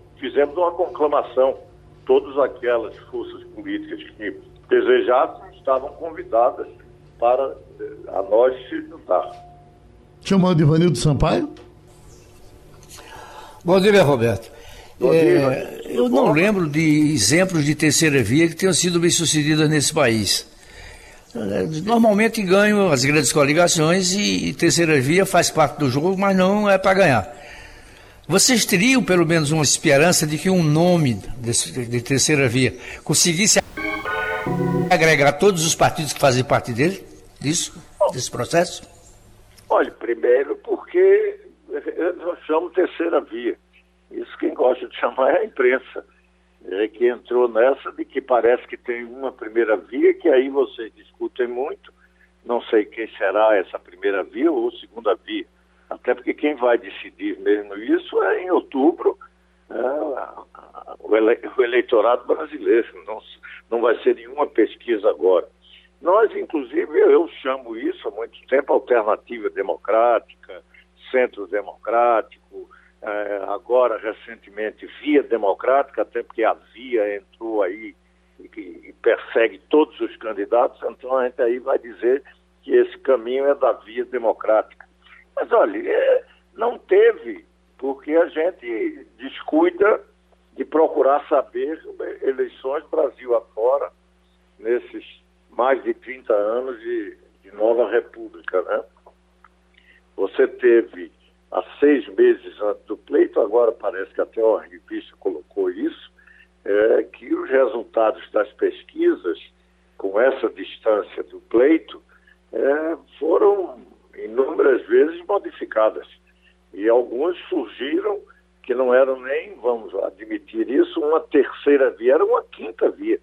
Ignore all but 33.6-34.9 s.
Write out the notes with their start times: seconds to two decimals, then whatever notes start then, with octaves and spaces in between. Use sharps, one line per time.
33.77 D#4 G#4 G5 C#6
34.05 A4 C5 D#5 F#5
34.46 C#3 F3 F#4 B4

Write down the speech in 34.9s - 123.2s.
agregar todos os partidos que fazem parte dele, disso, desse processo? Olha, primeiro porque nós chamamos terceira via. Isso quem gosta de chamar é a imprensa é, que entrou nessa de que parece que tem uma primeira via, que aí vocês discutem muito, não sei quem será essa primeira via ou segunda via. Até porque quem vai decidir mesmo isso é em outubro é, o, ele, o, eleitorado brasileiro, não, não vai ser nenhuma pesquisa agora. Nós, inclusive, eu chamo isso há muito tempo alternativa democrática, centro democrático, agora recentemente via democrática, até porque a via entrou aí e, e, persegue todos os candidatos, então a gente aí vai dizer que esse caminho é da via democrática. Mas olha, é, não teve, porque a gente descuida de procurar saber eleições Brasil afora nesses mais de 30 anos de, de nova república, né? Você teve há seis meses antes do pleito, agora parece que até a revista colocou isso, é, que os resultados das pesquisas, com essa distância do pleito, é, foram inúmeras vezes modificadas. E alguns surgiram que não eram nem, vamos admitir isso, uma terceira via, era uma quinta via.